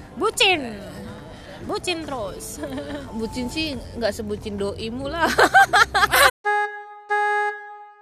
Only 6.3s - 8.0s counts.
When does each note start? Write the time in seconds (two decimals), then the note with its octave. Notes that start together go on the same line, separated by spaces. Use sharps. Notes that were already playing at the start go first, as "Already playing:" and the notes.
6.45 G#4
7.10 G#4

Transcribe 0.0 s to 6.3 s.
bucin. Bucin terus. bucin sih nggak sebucin doimu lah.